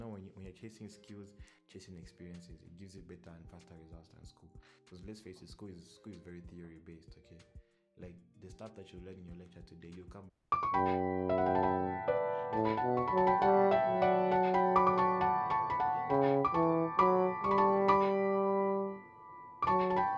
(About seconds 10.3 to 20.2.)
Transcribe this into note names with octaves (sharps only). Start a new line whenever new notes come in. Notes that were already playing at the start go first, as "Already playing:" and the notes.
D6
C#6
F#2 G5 B5
E5
F#5
G5
A5
G5 B5
B4 D5
A2 A5
B5
F#5 A5
B2
C#6
F#3 B5
A5
G5 B5
G3 F#5 A5
E5 G5
F#3
D5 F#5
F#5 A5
G5 B5
B5 D6
D6
A5 C#6
F#5 A5
A5 C#6
B5
F#5 A5
C#3 G5 B5
D6
E3 A5 C#6
F#3 B5 D6
G3 C#6
B5
A5 C#6
B5 D6
D6
F#3 A5 C#6
A5
G5 B5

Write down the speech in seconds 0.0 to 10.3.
know, when, you, when you're chasing skills, chasing experiences, it gives you better and faster results than school. Because let's face it, school is school is very theory based, okay? Like the stuff that you learn in your lecture today, you come